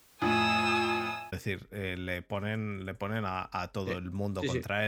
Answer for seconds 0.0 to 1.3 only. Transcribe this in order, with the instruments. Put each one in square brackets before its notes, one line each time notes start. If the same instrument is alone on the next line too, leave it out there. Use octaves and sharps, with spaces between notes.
[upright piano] F2 A2 [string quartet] G#5 D#6 E6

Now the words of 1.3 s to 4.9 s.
decir, eh, le ponen, le ponen a, todo el mundo contra